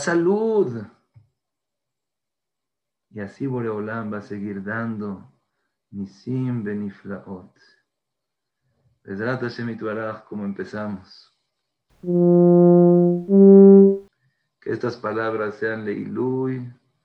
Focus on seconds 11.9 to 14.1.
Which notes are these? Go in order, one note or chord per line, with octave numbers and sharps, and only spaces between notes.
F3
G3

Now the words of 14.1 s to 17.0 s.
Que estas palabras sean Leilui,